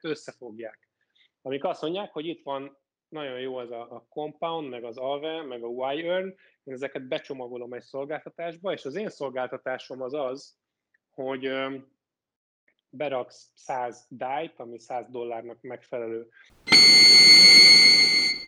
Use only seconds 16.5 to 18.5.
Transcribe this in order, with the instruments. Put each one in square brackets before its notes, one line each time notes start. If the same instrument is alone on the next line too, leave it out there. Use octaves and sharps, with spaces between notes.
[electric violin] C7 C#7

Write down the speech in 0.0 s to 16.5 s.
összefogják. Amik azt mondják, hogy itt van nagyon jó az a, Compound, meg az Alve, meg a Y-Earn, én ezeket becsomagolom egy szolgáltatásba, és az én szolgáltatásom az az, hogy beraksz 100 DAI-t, ami 100 dollárnak megfelelő